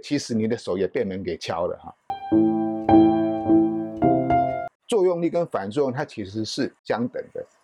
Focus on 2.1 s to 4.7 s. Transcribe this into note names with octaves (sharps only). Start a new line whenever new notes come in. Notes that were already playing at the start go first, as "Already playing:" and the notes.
Already playing: G5
A2 E3
A2 E3 G5
A2 E3
C3 E3 F5
F5